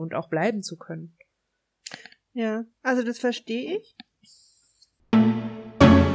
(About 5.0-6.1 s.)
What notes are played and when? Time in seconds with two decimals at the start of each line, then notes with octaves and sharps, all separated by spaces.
5.13 A#2 A3
5.81 F2 C#3 F#3 A3 C#4 C#5